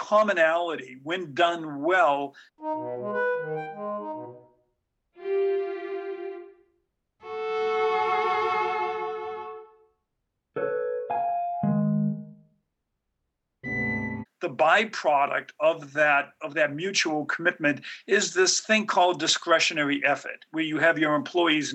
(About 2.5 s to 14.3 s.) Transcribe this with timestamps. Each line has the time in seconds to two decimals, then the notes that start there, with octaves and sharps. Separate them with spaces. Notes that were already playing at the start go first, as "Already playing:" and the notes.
2.61 D#4
2.75 B2
2.99 G#3
3.12 B4
3.36 D#3
3.55 G5
3.72 G#3
3.99 D#4
4.14 B2
5.17 F4 G4
7.25 F#4 A4
10.56 A4 B4 C#5
11.10 F5 G#5
11.63 D#3 G#3
13.63 D2 G#2 C3 B3 D4 B6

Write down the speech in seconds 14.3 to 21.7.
the byproduct of that of that mutual commitment is this thing called discretionary effort, where you have your employees